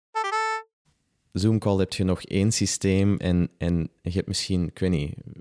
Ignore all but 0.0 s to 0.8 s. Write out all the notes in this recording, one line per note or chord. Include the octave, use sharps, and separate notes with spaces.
A4
G4
A4